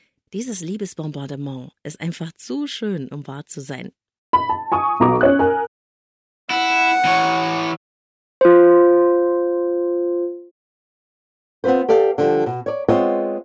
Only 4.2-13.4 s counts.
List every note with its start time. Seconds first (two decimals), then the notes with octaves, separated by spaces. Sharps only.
4.33 B5
4.49 A5
4.72 G#5 C#6 D#6
5.00 B1 F#3 A#5 C#6 D6
5.21 C#4 C#5 F#6
5.39 A#4 G#5
6.50 E4 F#5
7.05 E3 C#5
8.41 F4 C5
11.64 B3 C4 F4 B4 C5
11.89 G4 A4 D5 F5
12.18 D3 F3 G3
12.46 B2
12.66 C#5 D5
12.88 G#3 B3 C4 F4 C#5 D#5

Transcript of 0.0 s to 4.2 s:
Dieses Liebesbombardement ist einfach zu schön, um wahr zu sein.